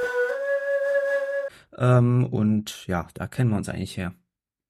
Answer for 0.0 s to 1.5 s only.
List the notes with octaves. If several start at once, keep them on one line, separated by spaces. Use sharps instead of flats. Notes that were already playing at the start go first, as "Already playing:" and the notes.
Already playing: B4
C#5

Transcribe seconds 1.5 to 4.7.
ähm, und ja, da kennen wir uns eigentlich her.